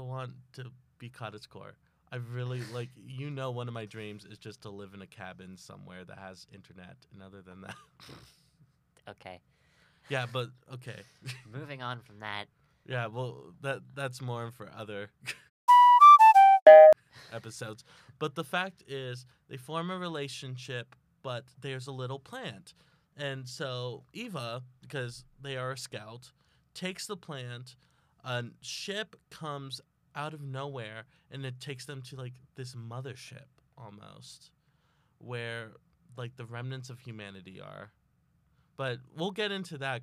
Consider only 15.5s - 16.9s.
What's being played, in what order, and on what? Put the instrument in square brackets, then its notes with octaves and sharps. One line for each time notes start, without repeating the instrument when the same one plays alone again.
[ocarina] B5
D6
A5
G5
[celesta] D#5 [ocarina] G5